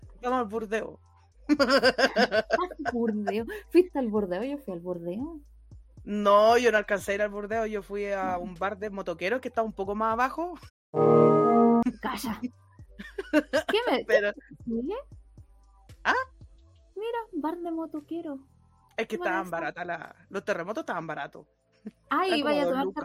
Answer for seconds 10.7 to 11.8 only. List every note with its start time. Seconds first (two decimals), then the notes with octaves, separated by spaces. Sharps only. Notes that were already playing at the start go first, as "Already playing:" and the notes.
10.94 A#2 D#3 D#4 G#4
11.42 A#3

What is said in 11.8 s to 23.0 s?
Calla. ¿Qué me pero? ¿Ah? Mira, bar de motoquero. es que estaban baratas. Los terremotos estaban baratos. Ay, Está vaya a tomar Lucas.